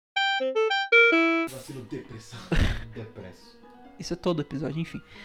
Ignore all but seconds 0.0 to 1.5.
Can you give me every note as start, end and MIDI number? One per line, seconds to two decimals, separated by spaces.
0.16 0.36 79
0.40 0.50 60
0.56 0.66 69
0.70 0.84 79
0.92 1.12 70
1.12 1.45 64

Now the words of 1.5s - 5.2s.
vacilo depressão. Depresso. Isso é todo episódio, enfim.